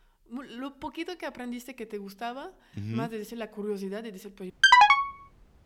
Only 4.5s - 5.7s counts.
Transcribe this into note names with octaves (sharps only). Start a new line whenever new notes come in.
G6
B5
G#5
C#6